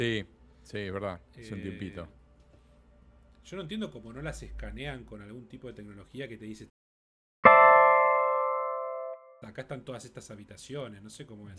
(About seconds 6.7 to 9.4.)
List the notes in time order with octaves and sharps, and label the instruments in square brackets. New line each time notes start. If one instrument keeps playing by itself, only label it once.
[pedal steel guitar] C5 D5 E5 A5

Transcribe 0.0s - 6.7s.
Sí, sí, es verdad. Es un tiempito. Eh, yo no entiendo cómo no las escanean con algún tipo de tecnología que te dice,